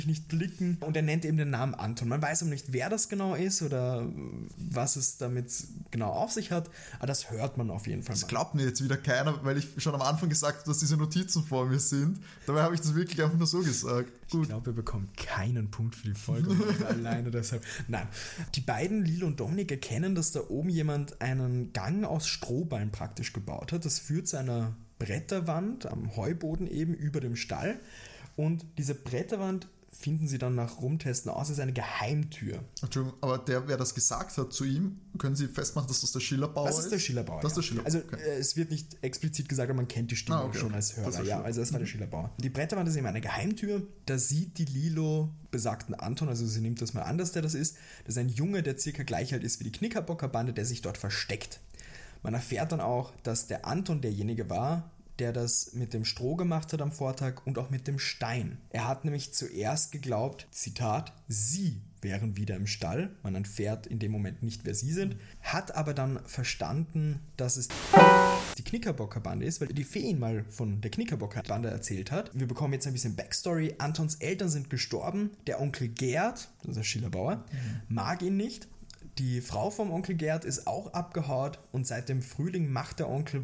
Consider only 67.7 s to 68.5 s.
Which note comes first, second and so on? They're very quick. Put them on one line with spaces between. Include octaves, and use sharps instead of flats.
G4 F#3 B4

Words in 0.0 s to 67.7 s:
nicht blicken. Und er nennt eben den Namen Anton. Man weiß aber nicht, wer das genau ist oder was es damit genau auf sich hat, aber das hört man auf jeden Fall. Das glaubt mir jetzt wieder keiner, weil ich schon am Anfang gesagt habe, dass diese Notizen vor mir sind. Dabei habe ich das wirklich einfach nur so gesagt. Gut. Ich glaube, wir bekommen keinen Punkt für die Folge alleine deshalb. Nein. Die beiden, Lilo und Dominik, erkennen, dass da oben jemand einen Gang aus Strohballen praktisch gebaut hat. Das führt zu einer Bretterwand am Heuboden eben über dem Stall. Und diese Bretterwand finden sie dann nach Rumtesten aus, ist eine Geheimtür. Entschuldigung, aber der, wer das gesagt hat zu ihm, können Sie festmachen, dass das der Schillerbauer ist? Das ist der Schillerbauer. Das ist der Schillerbauer. Also okay. es wird nicht explizit gesagt, aber man kennt die Stimme ah, okay, schon als Hörer. Ja, also das war der mhm. Schillerbauer. Die Bretterwand ist eben eine Geheimtür. Da sieht die Lilo besagten Anton, also sie nimmt das mal an, dass der das ist. Das ist ein Junge, der circa gleich alt ist wie die Knickerbockerbande, der sich dort versteckt. Man erfährt dann auch, dass der Anton derjenige war, der das mit dem Stroh gemacht hat am Vortag und auch mit dem Stein. Er hat nämlich zuerst geglaubt, Zitat, sie wären wieder im Stall. Man erfährt in dem Moment nicht, wer sie sind, hat aber dann verstanden, dass es